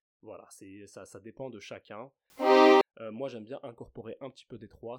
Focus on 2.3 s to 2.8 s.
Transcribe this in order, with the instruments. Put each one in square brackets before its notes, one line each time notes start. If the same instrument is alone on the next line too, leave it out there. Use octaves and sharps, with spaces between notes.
[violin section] C4 D#4 G4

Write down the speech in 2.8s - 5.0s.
Euh, moi j'aime bien incorporer un petit peu des trois.